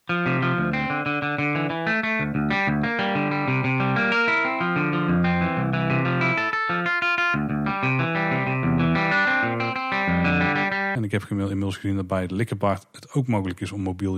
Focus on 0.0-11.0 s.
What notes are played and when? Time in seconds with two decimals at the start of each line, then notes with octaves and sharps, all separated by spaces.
0.09 F3
0.26 C3
0.42 F3
0.58 D2
0.73 C4
0.90 D3
1.06 D3
1.22 D3
1.38 D3
1.55 E3
1.70 E3
1.87 A3
2.03 A3
2.19 D2
2.35 D2
2.50 G3
2.67 D2
2.84 A#3
2.99 G3
3.15 D3
3.31 G3
3.48 C3
3.64 C3
3.80 G3
3.96 A#3
4.12 A#4
4.28 E4
4.45 C4
4.61 F3
4.76 D3
4.93 F3
5.08 F2
5.24 C4
5.41 E3
5.57 C2
5.73 E3
5.90 C3
6.05 F3
6.21 E4
6.38 A4
6.53 A4
6.69 F3
6.86 F4
7.02 F4
7.18 F4
7.34 D2
7.50 D2
7.66 G3
7.83 C3
7.99 E3
8.15 G3
8.31 C3
8.47 C3
8.63 E2
8.80 E3
8.95 G3
9.11 D4
9.27 C4
9.43 A#2
9.60 C4
9.76 C4
9.92 G3
10.08 F2
10.24 D3
10.41 G3
10.55 G3
10.72 G3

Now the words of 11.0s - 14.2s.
En ik heb inmiddels gezien dat bij de Likkerbaard het ook mogelijk is om mobiel